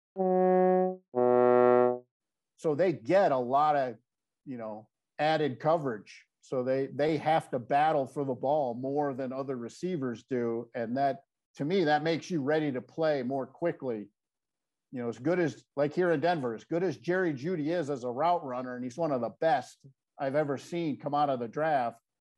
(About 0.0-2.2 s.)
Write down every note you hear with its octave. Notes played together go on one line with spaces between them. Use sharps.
F#3
B2